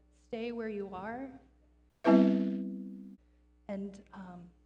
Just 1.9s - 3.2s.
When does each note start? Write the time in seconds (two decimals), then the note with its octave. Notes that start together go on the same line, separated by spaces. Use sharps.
2.04 G3 B3 C4 E4 B4 E5